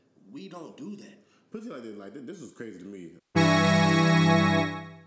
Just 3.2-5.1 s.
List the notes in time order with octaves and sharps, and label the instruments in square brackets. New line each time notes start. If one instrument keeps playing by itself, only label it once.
[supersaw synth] G2 E3 E5 G#5 C#6 A#6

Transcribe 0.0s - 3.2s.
We don't do that. Put it like this, like this is crazy to me.